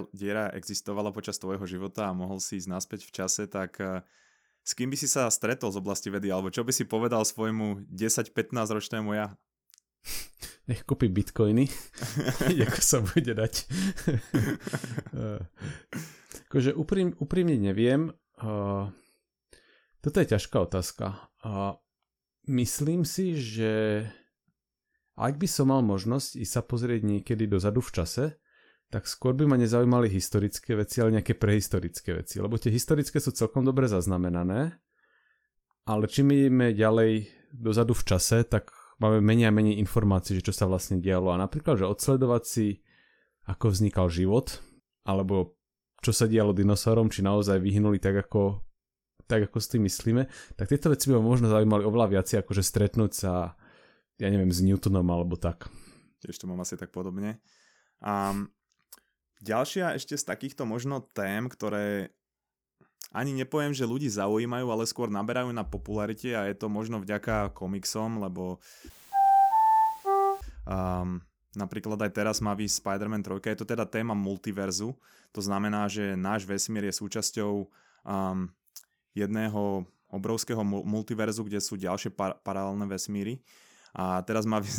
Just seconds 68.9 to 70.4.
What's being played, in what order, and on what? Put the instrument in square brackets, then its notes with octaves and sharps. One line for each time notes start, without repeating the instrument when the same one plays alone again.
[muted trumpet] G5
A5
G4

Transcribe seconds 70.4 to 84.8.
um, napríklad aj teraz má výsť Spider-Man 3, je to teda téma multiverzu, to znamená, že náš vesmír je súčasťou um, jedného obrovského multiverzu, kde sú ďalšie par- paralelné vesmíry. A teraz má